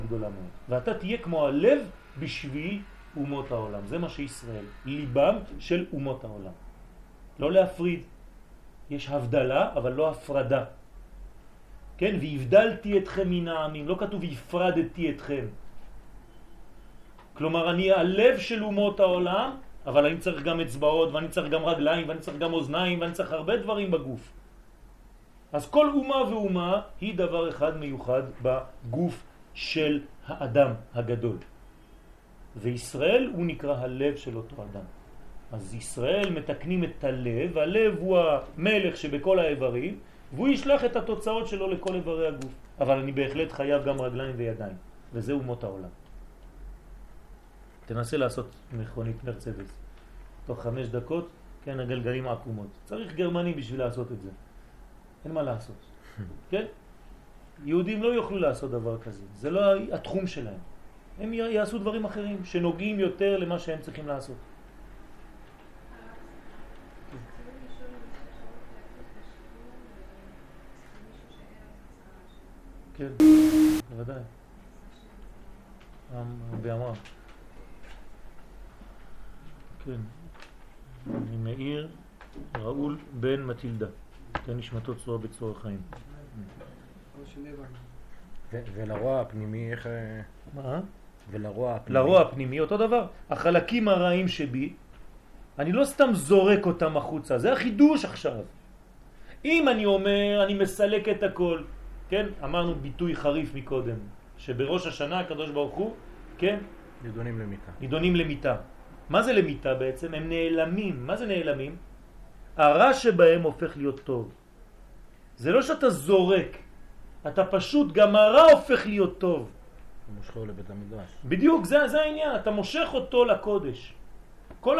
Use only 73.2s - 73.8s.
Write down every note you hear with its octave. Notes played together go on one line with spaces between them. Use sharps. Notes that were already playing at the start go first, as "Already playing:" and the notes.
Already playing: D#4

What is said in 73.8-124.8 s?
בוודאי. רבי אמר. כן. אני מאיר ראול בן מטילדה. תן נשמתו צורה בצורה חיים. או של אבן. ו- ולרוע הפנימי, איך... אה, מה? ולרוע הפנימי. לרוע הפנימי אותו דבר. החלקים הרעים שבי, אני לא סתם זורק אותם החוצה, זה החידוש עכשיו. אם אני אומר, אני מסלק את הכל, כן? אמרנו ביטוי חריף מקודם, שבראש השנה הקדוש ברוך הוא, כן? נידונים למיטה. נידונים למיטה. מה זה למיטה בעצם? הם נעלמים. מה זה נעלמים? הרע שבהם הופך להיות טוב. זה לא שאתה זורק, אתה פשוט, גם הרע הופך להיות טוב. מושכו לבית המדרש. בדיוק, זה, זה העניין, אתה מושך אותו לקודש. כל